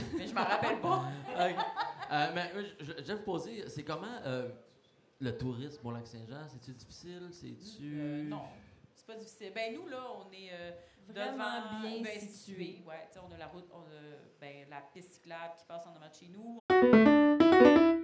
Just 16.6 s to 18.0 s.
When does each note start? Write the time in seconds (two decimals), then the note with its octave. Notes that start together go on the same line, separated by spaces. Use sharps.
16.70 F#4
16.82 B3
16.93 A3
17.06 D4
17.40 E4
17.52 F#4
17.60 B3
17.65 D4
17.76 E4